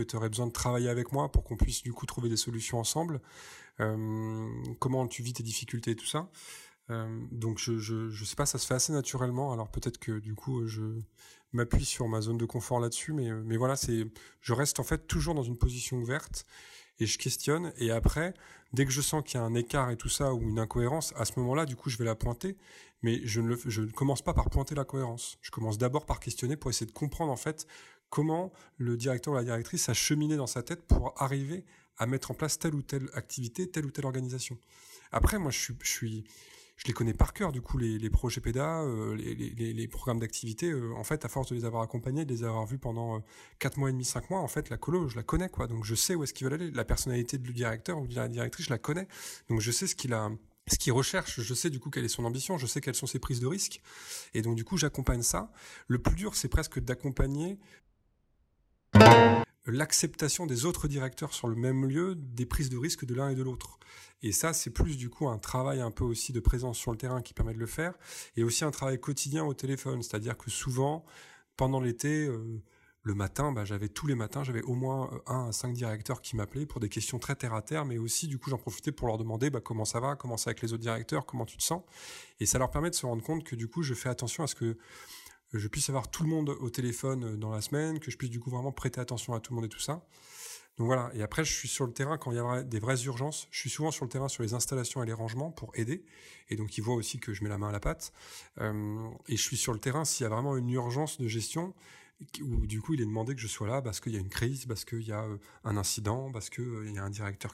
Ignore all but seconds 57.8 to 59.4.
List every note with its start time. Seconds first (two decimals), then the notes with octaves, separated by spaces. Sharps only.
58.95 G#2
59.00 A3
59.06 A#2
59.11 A#3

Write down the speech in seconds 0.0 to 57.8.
tu aurais besoin de travailler avec moi pour qu'on puisse du coup trouver des solutions ensemble euh, Comment tu vis tes difficultés et tout ça euh, donc je, je je sais pas, ça se fait assez naturellement. Alors peut-être que du coup je m'appuie sur ma zone de confort là-dessus, mais mais voilà, c'est je reste en fait toujours dans une position ouverte et je questionne. Et après, dès que je sens qu'il y a un écart et tout ça ou une incohérence, à ce moment-là, du coup, je vais la pointer. Mais je ne, le, je ne commence pas par pointer la cohérence. Je commence d'abord par questionner pour essayer de comprendre en fait comment le directeur ou la directrice a cheminé dans sa tête pour arriver à mettre en place telle ou telle activité, telle ou telle organisation. Après, moi, je suis, je suis, je les connais par cœur du coup les, les projets PEDA, euh, les, les, les, programmes d'activité. Euh, en fait, à force de les avoir accompagnés, de les avoir vus pendant euh, quatre mois et demi, cinq mois, en fait, la colo, je la connais quoi. Donc je sais où est-ce qu'ils veulent aller. La personnalité du directeur ou de la directrice, je la connais. Donc je sais ce qu'il a ce qu'il recherche, je sais du coup quelle est son ambition, je sais quelles sont ses prises de risques, et donc du coup j'accompagne ça. Le plus dur, c'est presque d'accompagner